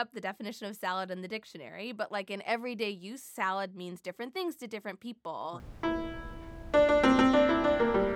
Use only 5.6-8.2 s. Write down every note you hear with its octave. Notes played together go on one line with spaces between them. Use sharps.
E4
D4
D4
C4
C4
D4
E4
D4
A#3
G3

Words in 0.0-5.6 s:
up the definition of salad in the dictionary, but like in everyday use, salad means different things to different people